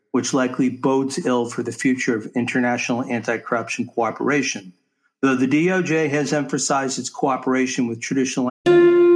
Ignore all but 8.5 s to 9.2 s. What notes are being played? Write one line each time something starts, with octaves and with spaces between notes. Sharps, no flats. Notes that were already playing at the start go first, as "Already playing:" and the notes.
F4